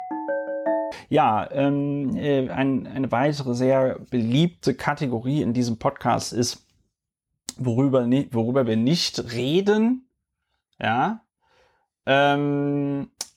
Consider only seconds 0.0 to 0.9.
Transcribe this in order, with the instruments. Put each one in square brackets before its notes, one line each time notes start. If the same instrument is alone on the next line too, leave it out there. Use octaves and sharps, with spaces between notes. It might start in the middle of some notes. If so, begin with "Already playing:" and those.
Already playing: [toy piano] F#5
D#4
C#5
C#5
D#4 E5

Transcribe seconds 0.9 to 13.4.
Ja, ähm, äh, ein, eine weitere sehr beliebte Kategorie in diesem Podcast ist, worüber, worüber wir nicht reden. Ja, ähm,